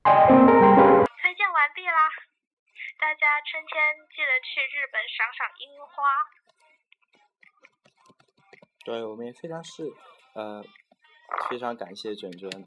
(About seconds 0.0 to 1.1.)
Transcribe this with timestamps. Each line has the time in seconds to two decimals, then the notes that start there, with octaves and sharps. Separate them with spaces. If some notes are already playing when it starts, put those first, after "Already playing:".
0.05 D5 D#5 G5 G#5 C6
0.28 A#3 C4 C5
0.48 G#4 A#4
0.61 G3 G5 C6
0.77 C#4 G4 G#4 B4 F5 B5